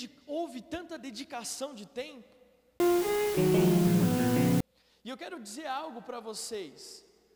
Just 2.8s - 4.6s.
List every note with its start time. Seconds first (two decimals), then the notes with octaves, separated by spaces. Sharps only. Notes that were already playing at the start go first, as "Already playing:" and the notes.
Already playing: F4
3.05 G#4
3.37 D#3 F#3 F#4
3.54 F3 G#3
3.71 F4
3.87 A#2
4.02 G#2 B3
4.19 A#2
4.36 C#3 F3